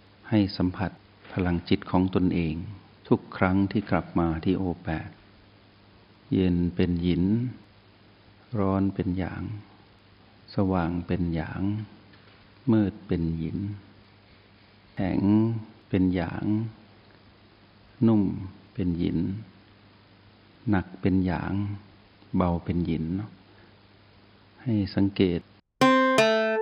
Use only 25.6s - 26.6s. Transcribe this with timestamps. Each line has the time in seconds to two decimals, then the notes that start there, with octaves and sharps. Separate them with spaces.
25.81 C4
26.18 A3